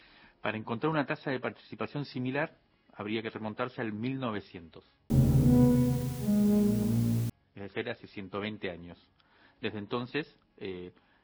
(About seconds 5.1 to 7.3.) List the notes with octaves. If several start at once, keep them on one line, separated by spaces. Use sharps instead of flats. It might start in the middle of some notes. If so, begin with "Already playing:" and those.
Already playing: F1 D#2 C#3
B3
A#1 A#2 G#3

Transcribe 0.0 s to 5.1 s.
Para encontrar una tasa de participación similar, habría que remontarse al 1900,